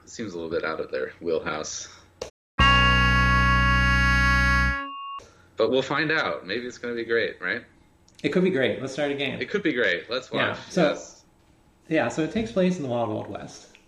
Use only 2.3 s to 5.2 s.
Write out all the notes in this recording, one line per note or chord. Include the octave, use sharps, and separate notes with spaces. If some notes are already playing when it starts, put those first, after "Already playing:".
B1 C#4 C#6 F7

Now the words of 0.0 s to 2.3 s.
It seems a little bit out of their wheelhouse.